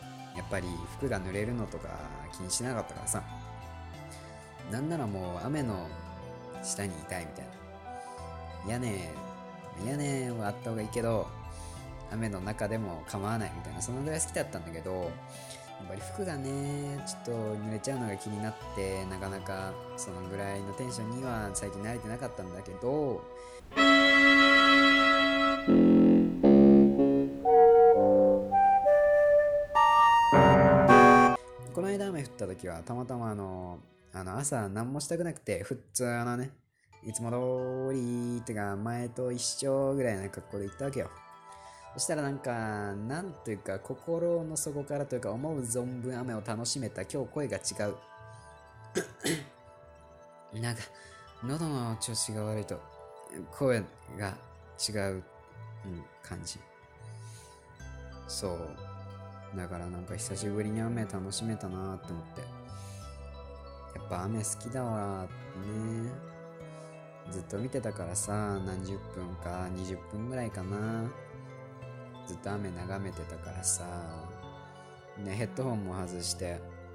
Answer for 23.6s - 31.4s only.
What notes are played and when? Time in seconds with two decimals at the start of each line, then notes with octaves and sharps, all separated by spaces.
23.76 C#4 E5
25.68 F1
26.44 C#2
26.98 C#3
27.46 A#4 F#5
27.95 G2 D4 C5
28.52 G5
28.85 D5
29.75 A5 A#5 D6
30.32 C2 F#2 C#3 D5
30.88 B2 B3 F#4 G#4 G5